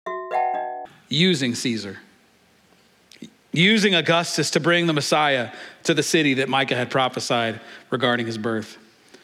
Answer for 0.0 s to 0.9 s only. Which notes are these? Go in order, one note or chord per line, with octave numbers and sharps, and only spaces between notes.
F#4 E5
B4 D#5 E5 F#5 G5 A5
D4 D#5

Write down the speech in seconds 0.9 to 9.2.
using Caesar, using Augustus to bring the Messiah to the city that Micah had prophesied regarding his birth.